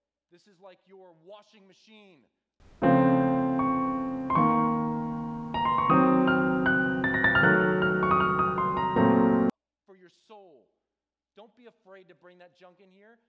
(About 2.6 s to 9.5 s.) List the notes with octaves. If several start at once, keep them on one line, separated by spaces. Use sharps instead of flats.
C#3 F3 A3 C4
C#6
C6
D#3 A#3 C#6
A#5
C6
C#6
D#3 F#3 C4 D#6
F6
F#6
A6
A#6
A6
F6
D#3 F#3 A3 F#6
F6
C#6
D#6
F6
D#6
C6
A#5
A#2 F#3 A3 C4 A#5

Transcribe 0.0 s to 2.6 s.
This is like your washing machine